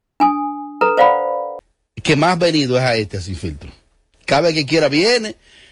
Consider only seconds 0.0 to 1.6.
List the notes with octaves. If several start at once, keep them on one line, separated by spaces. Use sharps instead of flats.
D4 G#5 D#6
A4 B4 A#5
C5 D5 F5 F#5 B5